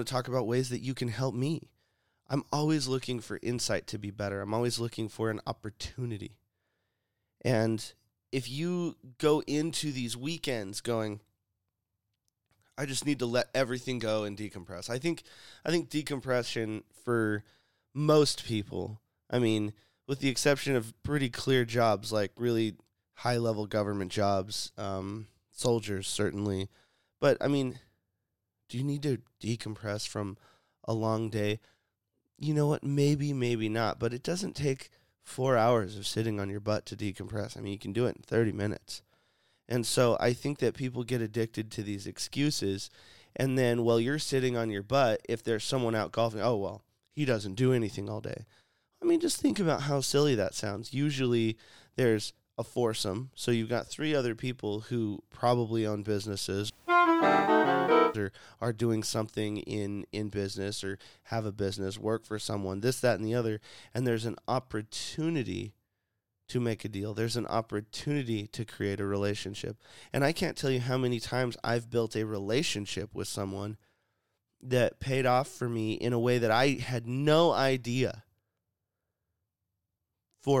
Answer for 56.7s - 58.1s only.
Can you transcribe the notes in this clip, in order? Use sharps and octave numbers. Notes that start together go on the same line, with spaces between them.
F4
E4
B2 D#3 G3 D4 A4 E5
A3 D#4 F#4
C#3 F3 F#4
F#3 B3 D#4 E4 A4 A#4